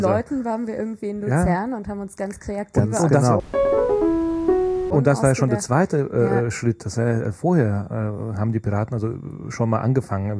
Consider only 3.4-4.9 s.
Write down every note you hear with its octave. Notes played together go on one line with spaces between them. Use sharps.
C#5
C#5
A4
B4
G#4
E4
F#4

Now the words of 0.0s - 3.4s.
also- Leuten waren wir irgendwie in Ja. Luzern und haben uns ganz kreative Ganz Und das, genau.